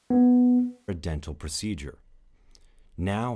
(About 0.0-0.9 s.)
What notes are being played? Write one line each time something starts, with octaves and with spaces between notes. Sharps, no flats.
B3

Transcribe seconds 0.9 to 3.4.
a dental procedure. Now